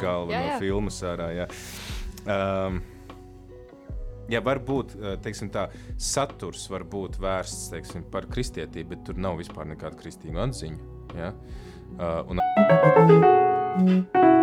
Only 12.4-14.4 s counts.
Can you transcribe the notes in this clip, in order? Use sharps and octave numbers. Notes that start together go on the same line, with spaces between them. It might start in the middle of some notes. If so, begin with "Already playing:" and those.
Already playing: F#5
G#3 E5
E3 C#5
D#3 C5
E3 A4
G#4
F#4
F#3
F#4
E4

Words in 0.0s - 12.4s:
galva Jā, no jā. filmas. Ārā, jā. Um, jā, varbūt uh, teiksim, tā, saturs var būt vērsts teiksim, par kristietību, bet tur nav vispār nekāda kristīga atziņa. Ja? Uh, un